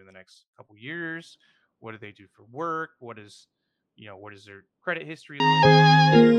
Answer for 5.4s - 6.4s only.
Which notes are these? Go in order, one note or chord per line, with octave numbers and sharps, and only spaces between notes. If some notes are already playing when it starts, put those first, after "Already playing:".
Already playing: D#3 C4 G#4 A#5
D#3 C4 G#4 C5 G#5
A#3 F4 A#4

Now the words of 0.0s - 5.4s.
in the next couple years? What do they do for work? What is you know what does their credit history